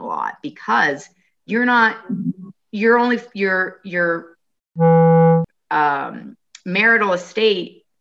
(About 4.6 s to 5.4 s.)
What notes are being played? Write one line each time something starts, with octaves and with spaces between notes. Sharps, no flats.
E3